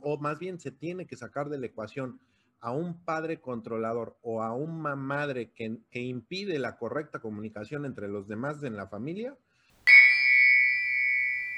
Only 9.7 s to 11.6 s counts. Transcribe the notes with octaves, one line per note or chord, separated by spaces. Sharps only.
B6 C#7 D7